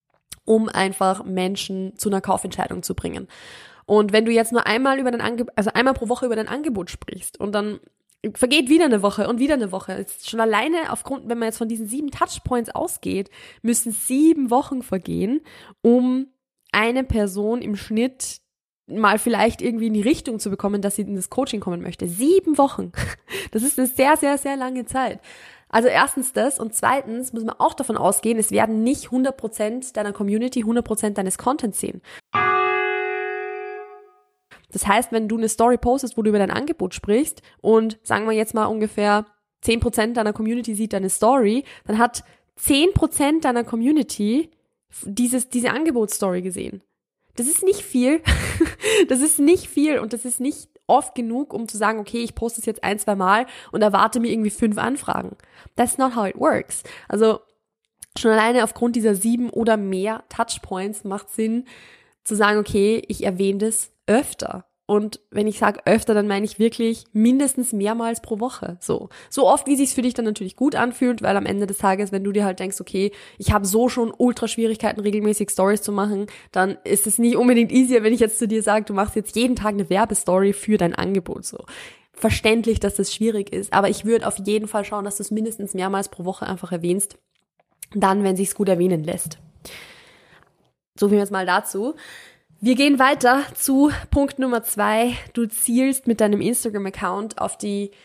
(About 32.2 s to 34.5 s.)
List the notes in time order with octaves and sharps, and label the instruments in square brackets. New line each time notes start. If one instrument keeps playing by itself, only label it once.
[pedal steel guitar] F#4 G#4 D6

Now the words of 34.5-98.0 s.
Das heißt, wenn du eine Story postest, wo du über dein Angebot sprichst und sagen wir jetzt mal ungefähr 10% deiner Community sieht deine Story, dann hat 10% deiner Community dieses, diese Angebotsstory gesehen. Das ist nicht viel. das ist nicht viel und das ist nicht oft genug, um zu sagen, okay, ich poste es jetzt ein, zwei Mal und erwarte mir irgendwie fünf Anfragen. That's not how it works. Also schon alleine aufgrund dieser sieben oder mehr Touchpoints macht Sinn, zu sagen, okay, ich erwähne das öfter. Und wenn ich sage öfter, dann meine ich wirklich mindestens mehrmals pro Woche. So. So oft, wie sich's für dich dann natürlich gut anfühlt, weil am Ende des Tages, wenn du dir halt denkst, okay, ich habe so schon ultra Schwierigkeiten, regelmäßig Stories zu machen, dann ist es nicht unbedingt easier, wenn ich jetzt zu dir sage, du machst jetzt jeden Tag eine Werbestory für dein Angebot. So. Verständlich, dass das schwierig ist, aber ich würde auf jeden Fall schauen, dass du es mindestens mehrmals pro Woche einfach erwähnst. Dann, wenn sich's gut erwähnen lässt. So viel jetzt mal dazu. Wir gehen weiter zu Punkt Nummer zwei. Du zielst mit deinem Instagram-Account auf die